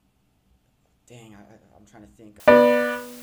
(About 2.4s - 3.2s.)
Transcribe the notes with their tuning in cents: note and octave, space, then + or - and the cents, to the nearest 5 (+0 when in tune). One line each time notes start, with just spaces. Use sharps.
B3 -15 D5 +15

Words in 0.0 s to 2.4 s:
dang, I, I'm trying to think.